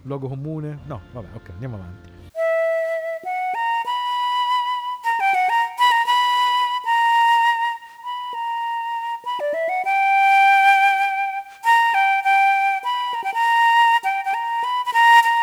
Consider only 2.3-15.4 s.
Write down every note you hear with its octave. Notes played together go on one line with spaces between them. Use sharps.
E5
F#5
A#5
B5
A#5
G5
F#5
A#5
B5
A#5
B5
A#5
B5
A#5
B5
D5
E5
F#5
G5
A#5
G5
G5
B5
A#5
G5
A#5
G5
G5
A#5
B5
B5
A#5
A#5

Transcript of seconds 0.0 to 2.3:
Luogo comune? No, vabbè, ok, andiamo avanti.